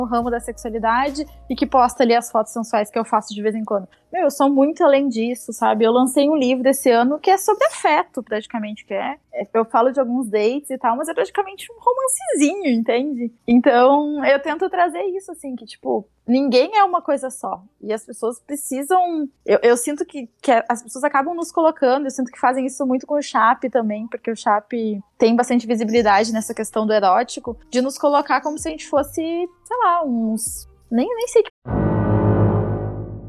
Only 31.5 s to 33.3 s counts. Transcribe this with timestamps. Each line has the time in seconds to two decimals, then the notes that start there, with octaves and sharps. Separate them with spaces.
31.67 G#1 F2 A2